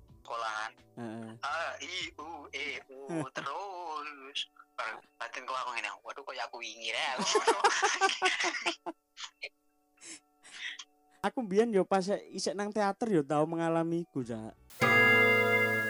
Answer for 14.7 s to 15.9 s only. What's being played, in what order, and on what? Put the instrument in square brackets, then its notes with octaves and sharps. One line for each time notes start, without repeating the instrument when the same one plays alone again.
[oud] A2 B3 G4 [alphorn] B4 [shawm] F5 [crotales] D#6 G#6 C7